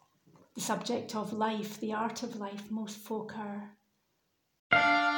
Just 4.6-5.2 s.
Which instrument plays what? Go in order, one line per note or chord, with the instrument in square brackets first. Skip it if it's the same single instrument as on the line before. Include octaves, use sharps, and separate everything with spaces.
[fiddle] D4 [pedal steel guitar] F5